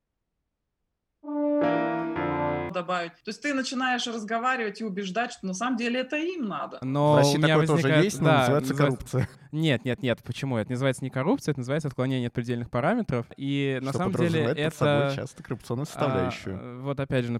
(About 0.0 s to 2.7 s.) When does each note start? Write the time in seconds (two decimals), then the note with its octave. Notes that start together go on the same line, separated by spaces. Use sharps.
1.24 D4
1.61 E3 A#3
2.16 F2 D3